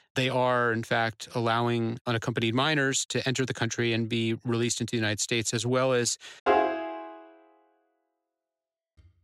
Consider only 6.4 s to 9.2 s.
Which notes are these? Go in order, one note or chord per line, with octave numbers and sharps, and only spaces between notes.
E4 F#4 G#4 C5 F5